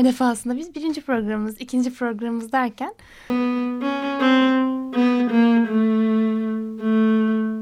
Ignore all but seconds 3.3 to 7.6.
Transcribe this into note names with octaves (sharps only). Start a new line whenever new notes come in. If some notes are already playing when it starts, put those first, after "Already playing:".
Already playing: B3
C#4
C4
B3
A#3
A3
A3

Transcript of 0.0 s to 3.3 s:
defasında biz birinci programımız, ikinci programımız derken